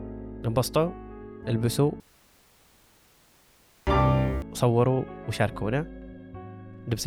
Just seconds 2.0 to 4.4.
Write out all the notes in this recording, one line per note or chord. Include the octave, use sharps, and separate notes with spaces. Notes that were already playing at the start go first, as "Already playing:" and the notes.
C2 G2 D6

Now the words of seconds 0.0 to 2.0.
انبسطوا. البسوا